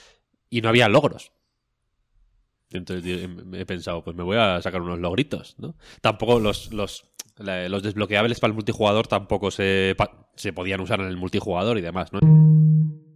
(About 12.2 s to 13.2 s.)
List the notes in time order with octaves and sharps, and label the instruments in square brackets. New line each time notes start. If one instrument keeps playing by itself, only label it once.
[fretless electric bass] D#3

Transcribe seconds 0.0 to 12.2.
Y no había logros. Entonces di- he pensado, pues me voy a sacar unos logritos, ¿no? Tampoco los, los, los desbloqueables para el multijugador tampoco se, se podían usar en el multijugador y demás, ¿no?